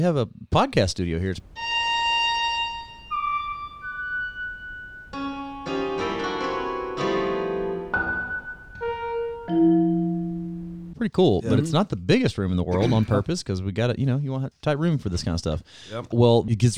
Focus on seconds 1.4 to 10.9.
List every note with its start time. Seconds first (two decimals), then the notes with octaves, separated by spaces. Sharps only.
1.59 A#5
3.12 D6
3.84 F#6
5.13 C#4
5.66 F3 C#4 D#4 G4
5.98 G3 A#3 E4 A4 G5
6.19 D4 F#4
6.40 C4 B4 C#5
6.97 F3 G3 A3 B3 D#4 E4
7.94 F#6
8.81 A#4
9.48 F3 E4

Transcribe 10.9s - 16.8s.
pretty cool, but it's not the biggest room in the world on purpose because we got it. You know, you want a tight room for this kind of stuff. Yep. Well, it gets